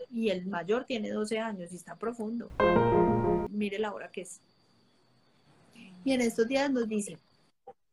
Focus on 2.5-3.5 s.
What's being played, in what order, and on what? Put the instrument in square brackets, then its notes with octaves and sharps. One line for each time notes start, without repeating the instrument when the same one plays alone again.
[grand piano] F3 G#3 C5
A#2 A#4
F3 G#3
A#2
F3 G#3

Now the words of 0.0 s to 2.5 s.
Y el mayor tiene 12 años y está profundo.